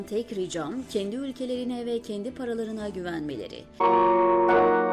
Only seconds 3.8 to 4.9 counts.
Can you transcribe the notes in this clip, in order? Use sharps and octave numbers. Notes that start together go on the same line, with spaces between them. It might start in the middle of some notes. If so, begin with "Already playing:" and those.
Already playing: F#3 A#3 F4 A#5 C#6
F#3 A#3 D#4 F#5 A#5